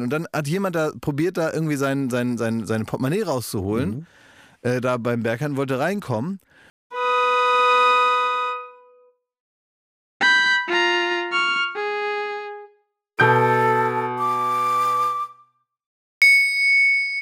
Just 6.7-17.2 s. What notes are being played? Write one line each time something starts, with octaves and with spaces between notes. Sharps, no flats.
B4 D#6
B5 G6
F4 A#5
C#6 F6
G#4
B2 A4 G6 D7
D6
C#7